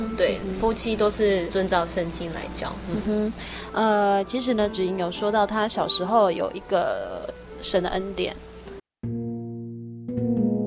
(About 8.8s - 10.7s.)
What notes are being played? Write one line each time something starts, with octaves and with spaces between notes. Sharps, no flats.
A#2 A#3
B3
A#2 A#3
G#3